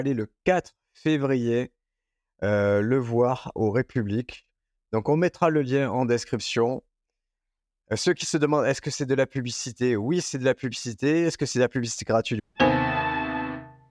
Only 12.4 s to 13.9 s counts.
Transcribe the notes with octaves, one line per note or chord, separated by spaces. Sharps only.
D#2 C3 B3 C5 G#5 A5